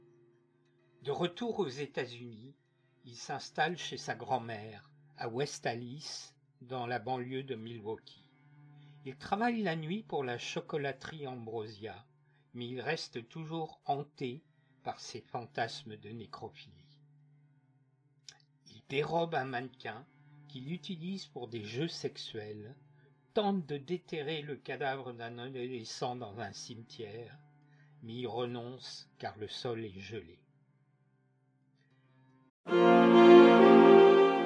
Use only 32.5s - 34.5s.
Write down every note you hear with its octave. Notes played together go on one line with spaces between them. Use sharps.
F3 A#3 C#4 F4
F4
G4